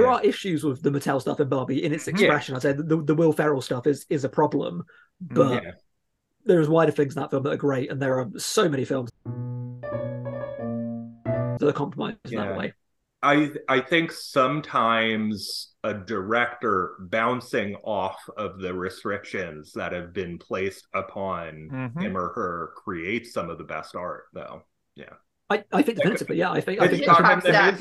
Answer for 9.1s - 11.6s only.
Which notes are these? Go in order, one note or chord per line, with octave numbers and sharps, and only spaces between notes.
B2
D5
B2 C#5
C#5
D5
C#5
A#2 D5
B2 E5
D5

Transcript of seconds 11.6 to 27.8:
that are compromised in that way. I I think sometimes a director bouncing off of the restrictions that have been placed upon Mhm. him or her creates some of the best art, though. I, I think definitively, yeah, I think I think not Hitchcock the stuff.